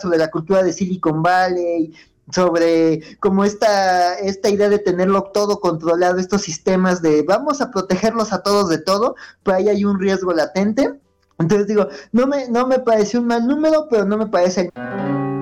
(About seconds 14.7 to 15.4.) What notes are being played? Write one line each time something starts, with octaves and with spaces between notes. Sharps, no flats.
B2
C4
G3
C#3
C#4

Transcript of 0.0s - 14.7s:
sobre la cultura de Silicon Valley, sobre como esta, esta idea de tenerlo todo controlado, estos sistemas de vamos a protegerlos a todos de todo, pero ahí hay un riesgo latente. Entonces digo, no me, no me pareció un mal número, pero no me parece el